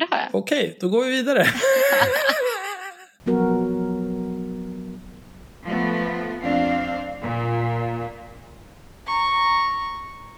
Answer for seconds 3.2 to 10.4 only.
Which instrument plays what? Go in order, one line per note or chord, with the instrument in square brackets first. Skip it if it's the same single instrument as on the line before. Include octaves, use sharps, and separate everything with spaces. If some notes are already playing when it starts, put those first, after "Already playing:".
[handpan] F3 F#3 B3 F#4 A#4
[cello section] F3 A3 B3
F2 C4 D4 F5
A#2
[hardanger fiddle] A#5 C#6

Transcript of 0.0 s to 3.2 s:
det har jag. Okej, då går vi vidare.